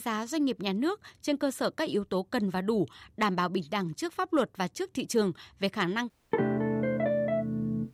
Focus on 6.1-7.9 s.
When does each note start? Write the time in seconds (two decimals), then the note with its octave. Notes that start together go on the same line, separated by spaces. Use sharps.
6.33 A4
6.38 E2 C3 E3 A3 D4 G4
6.60 A4
6.83 C5
7.00 E5
7.06 D5
7.28 E5